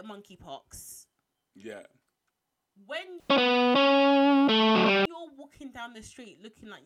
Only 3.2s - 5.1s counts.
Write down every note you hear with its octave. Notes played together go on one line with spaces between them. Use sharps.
C#4
B3
C#4
A3
F#3
G3